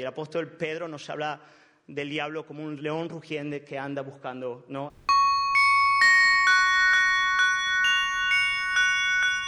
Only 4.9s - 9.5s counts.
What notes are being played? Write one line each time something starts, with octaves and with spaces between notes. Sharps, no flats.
C#6
C#7
A#6
F#6
F#6
F#6
F7
C#7
F#6
F#6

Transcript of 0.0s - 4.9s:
Y el apóstol Pedro nos habla del diablo como un león rugiente que anda buscando ¿no?